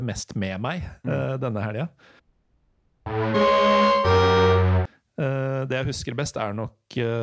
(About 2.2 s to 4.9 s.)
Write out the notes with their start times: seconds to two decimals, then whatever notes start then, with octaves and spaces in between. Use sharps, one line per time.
3.06 A2
3.34 G#3 C#5 C6
4.05 F#2 G4 A#4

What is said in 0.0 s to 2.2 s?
mest med meg eh, denne helga.